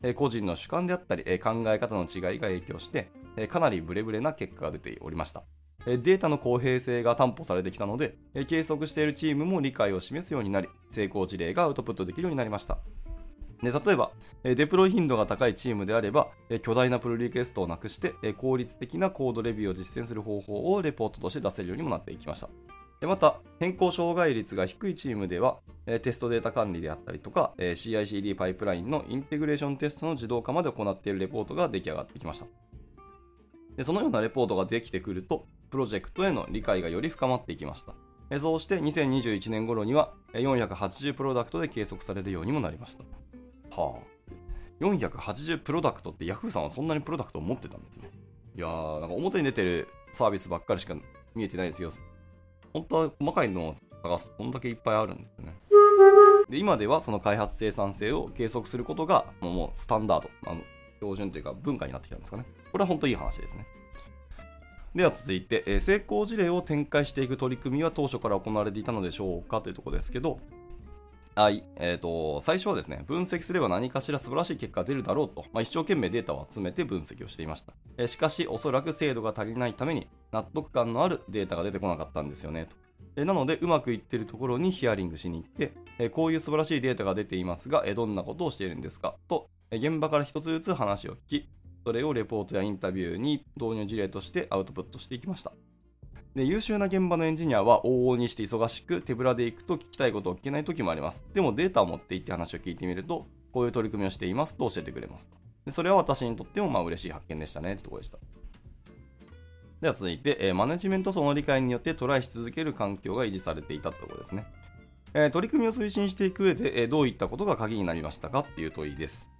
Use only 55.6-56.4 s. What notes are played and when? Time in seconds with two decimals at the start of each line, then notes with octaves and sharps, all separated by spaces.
55.72 G#4
55.97 G4
56.16 G#4